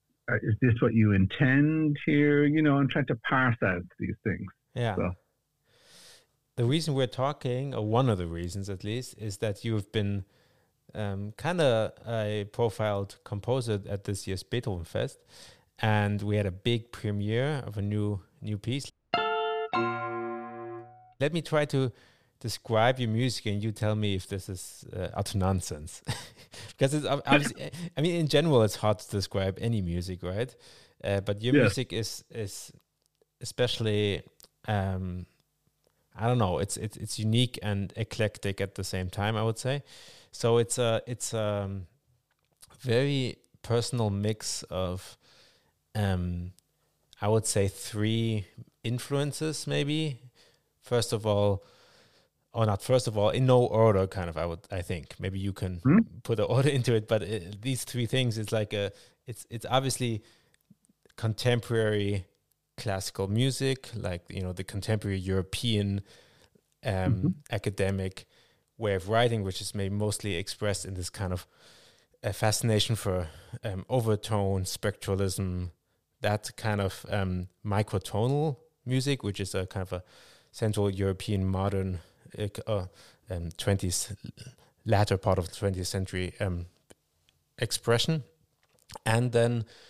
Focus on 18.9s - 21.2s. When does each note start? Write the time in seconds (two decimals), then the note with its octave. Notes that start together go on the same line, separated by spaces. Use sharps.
19.14 A4 F5 E6 F6
19.73 A#2 F#5 C6 F6 E7